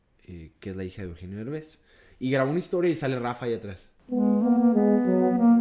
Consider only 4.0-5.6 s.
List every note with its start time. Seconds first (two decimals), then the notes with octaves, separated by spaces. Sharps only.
4.10 G#3 B3
4.42 A#3 B3
4.58 A#3
4.73 G#3 B3
5.06 F#3
5.38 A#3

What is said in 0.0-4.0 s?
eh, que es la hija de Eugenio Derbez. Y grabó una historia y sale Rafa ahí atrás.